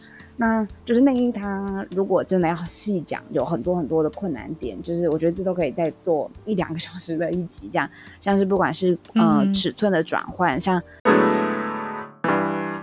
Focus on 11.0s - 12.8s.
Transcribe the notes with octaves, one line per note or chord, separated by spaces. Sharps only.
A2 D3 F#3 G#3 A3 B3
G2 E3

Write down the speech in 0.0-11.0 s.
那就是内衣，它如果真的要细讲，有很多很多的困难点，就是我觉得这都可以再做一两个小时的一集，这样像是不管是呃尺寸的转换，像